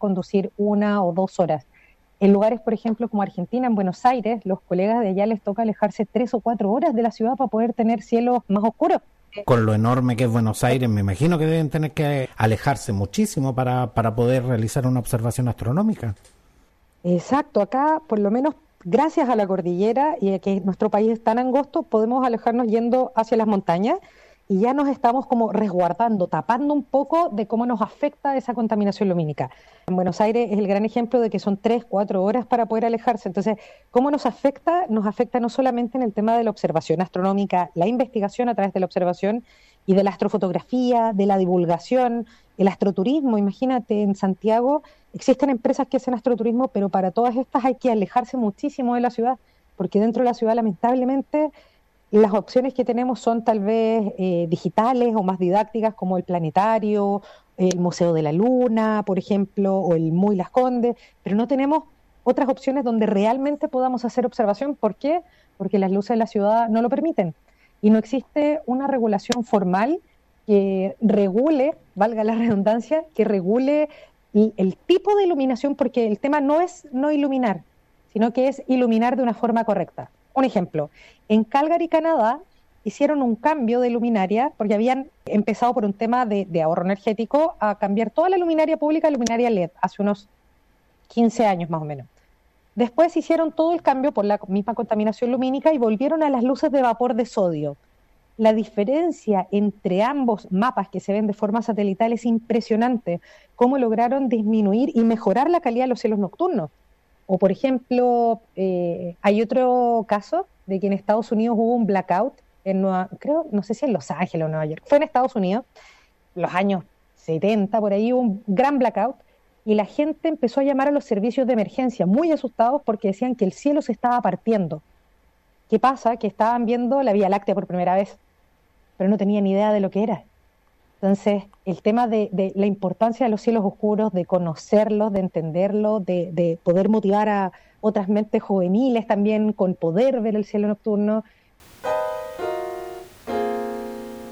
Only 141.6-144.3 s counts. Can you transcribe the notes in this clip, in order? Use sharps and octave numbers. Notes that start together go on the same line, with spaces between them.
B4 C5 D#5 G5 A5
F4 F#4 A#4 D#5
A#3 C4 F4 G#4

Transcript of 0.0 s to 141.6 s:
conducir una o dos horas. En lugares, por ejemplo, como Argentina, en Buenos Aires, los colegas de allá les toca alejarse tres o cuatro horas de la ciudad para poder tener cielos más oscuros con lo enorme que es Buenos Aires, me imagino que deben tener que alejarse muchísimo para, para poder realizar una observación astronómica. Exacto, acá por lo menos gracias a la cordillera y a que nuestro país es tan angosto, podemos alejarnos yendo hacia las montañas y ya nos estamos como resguardando, tapando un poco de cómo nos afecta esa contaminación lumínica. En Buenos Aires es el gran ejemplo de que son tres, cuatro horas para poder alejarse. Entonces, ¿cómo nos afecta? Nos afecta no solamente en el tema de la observación astronómica, la investigación a través de la observación y de la astrofotografía, de la divulgación, el astroturismo. Imagínate, en Santiago existen empresas que hacen astroturismo, pero para todas estas hay que alejarse muchísimo de la ciudad, porque dentro de la ciudad lamentablemente las opciones que tenemos son tal vez eh, digitales o más didácticas, como el planetario, el Museo de la Luna, por ejemplo, o el Muy Las Condes, pero no tenemos otras opciones donde realmente podamos hacer observación. ¿Por qué? Porque las luces de la ciudad no lo permiten. Y no existe una regulación formal que regule, valga la redundancia, que regule el tipo de iluminación, porque el tema no es no iluminar, sino que es iluminar de una forma correcta. Un ejemplo, en Calgary, Canadá, hicieron un cambio de luminaria porque habían empezado por un tema de, ahorro energético a cambiar toda la luminaria pública a luminaria LED hace unos 15 años más o menos. Después hicieron todo el cambio por la misma contaminación lumínica y volvieron a las luces de vapor de sodio. la diferencia entre ambos mapas que se ven de forma satelital es impresionante. Cómo lograron disminuir y mejorar la calidad de los cielos nocturnos. O, por ejemplo, eh, hay otro caso de que en Estados Unidos hubo un blackout, en Nueva, creo, no sé si en Los Ángeles o Nueva York, fue en Estados Unidos, los años 70, por ahí hubo un gran blackout, y la gente empezó a llamar a los servicios de emergencia, muy asustados porque decían que el cielo se estaba partiendo. ¿Qué pasa? Que estaban viendo la Vía Láctea por primera vez, pero no tenían idea de lo que era. Entonces, el tema de, la importancia de los cielos oscuros, de conocerlos, de entenderlos, de, de, poder motivar a otras mentes juveniles también con poder ver el cielo nocturno,